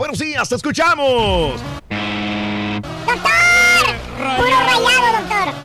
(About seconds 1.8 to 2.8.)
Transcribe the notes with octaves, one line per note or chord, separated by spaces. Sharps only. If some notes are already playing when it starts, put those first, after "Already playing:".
G#2 E4